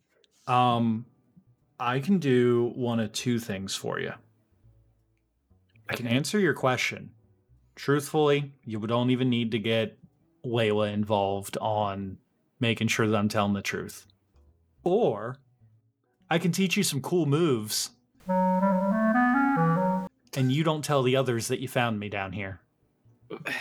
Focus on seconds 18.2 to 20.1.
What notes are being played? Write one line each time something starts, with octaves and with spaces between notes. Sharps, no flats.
F#3
G3
F#3
G3
A3
B3
C#4
E3
F#3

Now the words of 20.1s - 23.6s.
and you don't tell the others that you found me down here.